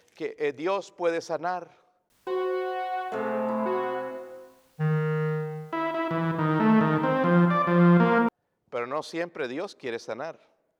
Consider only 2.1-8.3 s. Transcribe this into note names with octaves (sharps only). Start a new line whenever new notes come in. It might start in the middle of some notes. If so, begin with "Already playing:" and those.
F#4 C5
C3 G#3 A3
E4
F#4
D#3
E4
E4
E3
D#3
A3
D#3
C4
F3
D5
F3
A#3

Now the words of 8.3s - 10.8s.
pero no siempre Dios quiere sanar.